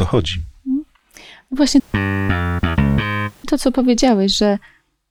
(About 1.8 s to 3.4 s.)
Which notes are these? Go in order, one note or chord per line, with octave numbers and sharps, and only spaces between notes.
G2
F2
E2
C#2
G#2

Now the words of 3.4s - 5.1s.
to, co powiedziałeś, że